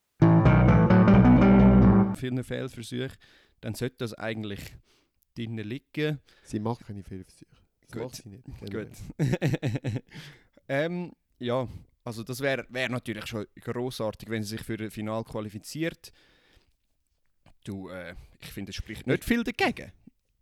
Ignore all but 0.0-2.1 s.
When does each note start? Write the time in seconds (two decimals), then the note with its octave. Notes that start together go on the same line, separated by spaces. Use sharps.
0.22 A2 E3
0.45 B1 D#3
0.67 A2 E3
0.90 A2 F#3
1.08 G3
1.13 B1
1.25 B3
1.36 B1
1.41 G3
1.59 B1
1.81 A2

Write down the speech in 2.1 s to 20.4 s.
vielen Fehlversuchen, dann sollte das eigentlich drinnen liegen. Sie macht keine Fehlversuche. Das Gut. macht sie nicht. Gut. ähm, ja, also das wäre wär natürlich schon großartig, wenn sie sich für das Final qualifiziert. Du, äh, ich finde, es spricht nicht viel dagegen.